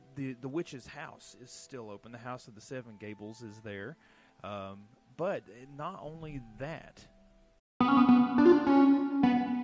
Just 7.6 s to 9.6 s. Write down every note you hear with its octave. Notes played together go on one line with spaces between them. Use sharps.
B3
C#4
B3
B3
D4
F4
D4
C#4
B3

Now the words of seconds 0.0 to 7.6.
the The witch's house is still open. The House of the Seven Gables is there, um, but not only that,